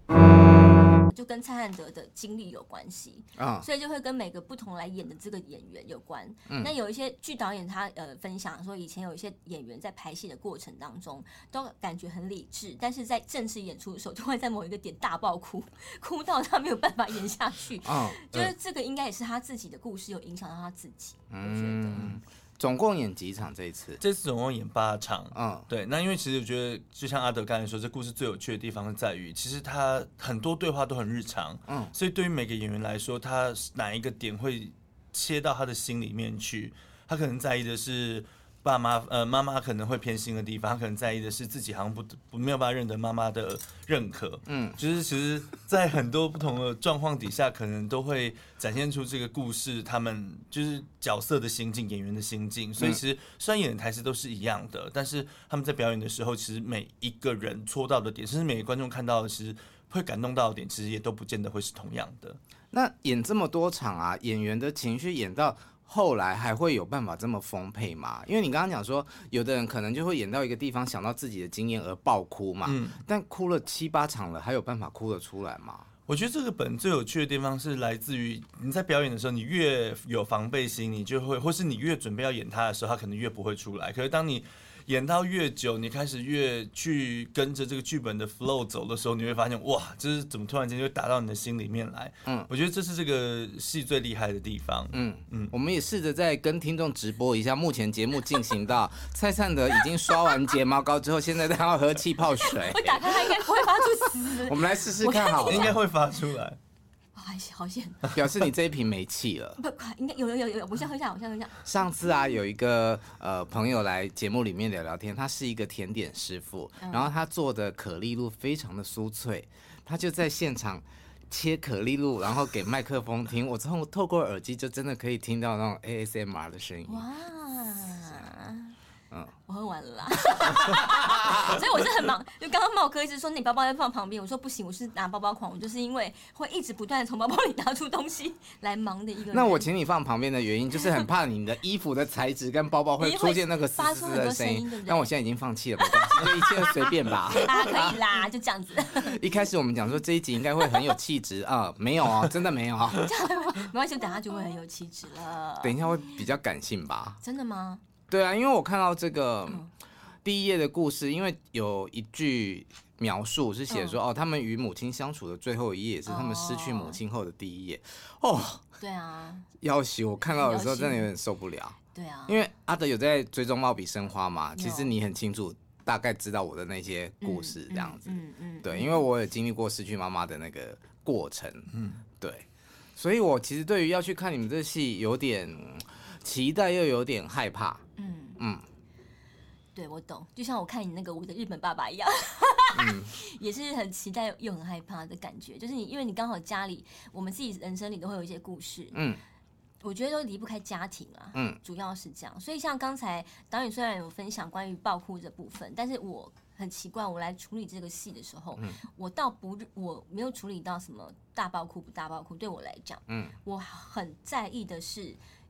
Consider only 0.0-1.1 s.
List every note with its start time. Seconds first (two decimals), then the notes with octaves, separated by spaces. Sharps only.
0.12 F#2 E3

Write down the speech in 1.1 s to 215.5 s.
就跟蔡汉德的经历有关系啊，oh. 所以就会跟每个不同来演的这个演员有关。嗯，那有一些剧导演他呃分享说，以前有一些演员在排戏的过程当中都感觉很理智，但是在正式演出的时候，就会在某一个点大爆哭，哭到他没有办法演下去。啊，oh. 就是这个应该也是他自己的故事有影响到他自己。嗯，我觉得。总共演几场？这一次，这次总共演八场。嗯，对。那因为其实我觉得，就像阿德刚才说，这故事最有趣的地方是在于，其实他很多对话都很日常。嗯，所以对于每个演员来说，他哪一个点会切到他的心里面去？他可能在意的是。爸妈呃，妈妈可能会偏心的地方，他可能在意的是自己好像不不没有办法认得妈妈的认可，嗯，就是其实，在很多不同的状况底下，可能都会展现出这个故事，他们就是角色的心境、演员的心境。所以其实虽然演的台词都是一样的，但是他们在表演的时候，其实每一个人戳到的点，甚至每个观众看到的，其实会感动到的点，其实也都不见得会是同样的。那演这么多场啊，演员的情绪演到。后来还会有办法这么丰沛吗？因为你刚刚讲说，有的人可能就会演到一个地方，想到自己的经验而爆哭嘛。嗯。但哭了七八场了，还有办法哭得出来吗？我觉得这个本最有趣的地方是来自于你在表演的时候，你越有防备心，你就会，或是你越准备要演他的时候，他可能越不会出来。可是当你 演到越久，你开始越去跟着这个剧本的 flow 走的时候，你会发现哇，这是怎么突然间就打到你的心里面来？嗯，我觉得这是这个戏最厉害的地方。嗯嗯，我们也试着再跟听众直播一下，目前节目进行到蔡灿德已经刷完睫毛膏之后，现在他要喝气泡水。我打开他应该不会发出嘶。我们来试试看好了，应该会发出来。好好险！表示你这一瓶没气了。不，应该有有有有，我先喝一下，我先喝一下。上次啊，有一个呃朋友来节目里面聊聊天，他是一个甜点师傅，嗯、然后他做的可丽露非常的酥脆，他就在现场 切可丽露，然后给麦克风听，我从透过耳机就真的可以听到那种 ASMR 的声音。哇！嗯，我喝完了啦，所以我是很忙。就刚刚茂哥一直说你包包要放旁边，我说不行，我是拿包包狂，我就是因为会一直不断的从包包里拿出东西来忙的一个人。那我请你放旁边的原因， 就是很怕你的衣服的材质跟包包会出现那个嘶嘶的声音。但我现在已经放弃了，没关系，就一切随便吧。啊，可以啦，就这样子。一开始我们讲说这一集应该会很有气质啊，没有哦，真的没有啊。没关系，等下就会很有气质了。等一下会比较感性吧？真的吗？对啊，因为我看到这个第一页的故事，因为有一句描述是写说，哦，他们与母亲相处的最后一页是他们失去母亲后的第一页。哦，对啊，要挟我看到的时候真的有点受不了。对啊，因为阿德有在追踪貌比生花嘛，其实你很清楚，大概知道我的那些故事这样子。嗯嗯，对，因为我也经历过失去妈妈的那个过程。嗯，对，所以我其实对于要去看你们这戏有点期待，又有点害怕。嗯嗯，对，我懂，就像我看你那个我的日本爸爸一样，嗯、也是很期待又很害怕的感觉。就是你，因为你刚好家里，我们自己人生里都会有一些故事，嗯，我觉得都离不开家庭啊，嗯，主要是这样。所以像刚才导演虽然有分享关于爆哭这部分，但是我很奇怪，我来处理这个戏的时候，嗯、我倒不，我没有处理到什么大爆哭不大爆哭。对我来讲，嗯，我很在意的是